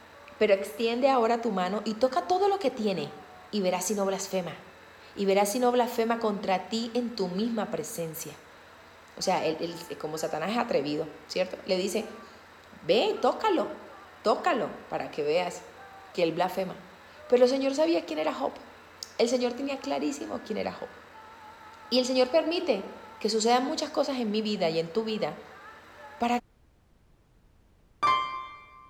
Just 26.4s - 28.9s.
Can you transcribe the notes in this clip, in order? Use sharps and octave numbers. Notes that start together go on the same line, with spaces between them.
C6 D6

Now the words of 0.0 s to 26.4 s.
pero extiende ahora tu mano y toca todo lo que tiene y verás si no blasfema. Y verás si no blasfema contra ti en tu misma presencia. O sea, él, como Satanás es atrevido, ¿cierto? Le dice, ve, tócalo, tócalo, para que veas que él blasfema. Pero el Señor sabía quién era Job. El Señor tenía clarísimo quién era Job. Y el Señor permite que sucedan muchas cosas en mi vida y en tu vida. ¿Para